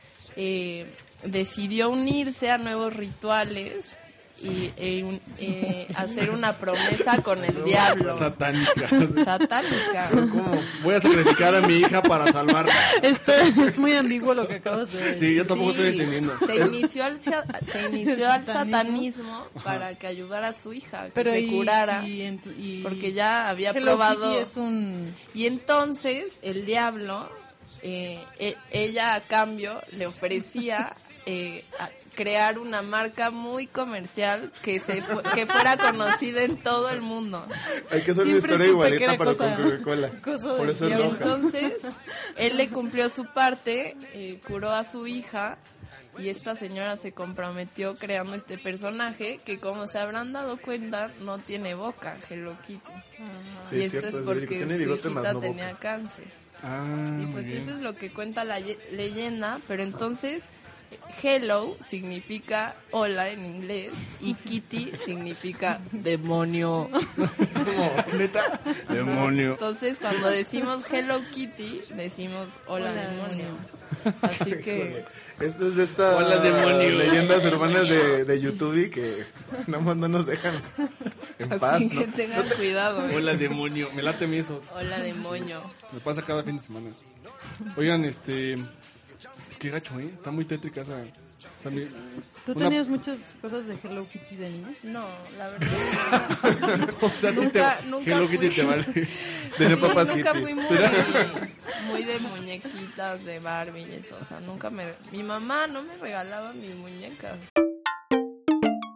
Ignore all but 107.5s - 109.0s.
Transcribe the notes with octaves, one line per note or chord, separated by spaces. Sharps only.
E4 D5
A5 C6 F6 F#6 A6 A#6
C4 A#4 G5
D#4 A5
A3 D4 E5 F5
C#6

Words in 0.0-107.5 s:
eh, decidió unirse a nuevos rituales y eh, un- eh, hacer una promesa con el diablo. Satánica. Satánica. ¿Cómo? Voy a sacrificar a mi hija para salvarla. Esto es muy ambiguo lo que acabas de decir. Sí, yo tampoco Sí, estoy entendiendo. Se inició al, se inició al Satanismo. para que ayudara a su hija, que Pero se y- curara, y ent- y- porque ya había Hello probado. Kitty es un... Y entonces el diablo, eh, e- ella a cambio le ofrecía eh, a- crear una marca muy comercial que se fu- que fuera conocida en todo el mundo. Hay que hacer una Siempre historia igualita para cosa- con Coca-Cola. Por eso es entonces él le cumplió su parte, eh, curó a su hija y esta señora se comprometió creando este personaje que como se habrán dado cuenta no tiene boca, Hello Kitty. Sí, y es esto cierto, es porque su hijita no boca. tenía cáncer. Ah, Y pues eso es lo que cuenta la ye- leyenda, pero entonces hello significa hola en inglés y kitty significa demonio. ¿Neta? Demonio. Entonces cuando decimos hello kitty decimos hola, Hola, demonio. Así que Esto es esta Hola, demonio. leyendas urbanas de, de YouTube y que nada más no nos dejan en paz, así ¿no? que tengan cuidado. ¿eh? Hola, demonio. Me late a mí eso. Hola demonio. Me pasa cada fin de semana. Oigan, este. Qué gacho, ¿eh? Está muy tétrica esa. esa mi- ¿Tú una- tenías muchas cosas de Hello Kitty de niña? No, la verdad. O sea, a ti Nunca- te, nunca Hello Kitty fui. te vale. Papas nunca hippies. fui muy, muy de muñequitas de Barbie y eso, o sea, nunca me... Mi mamá no me regalaba mis muñecas.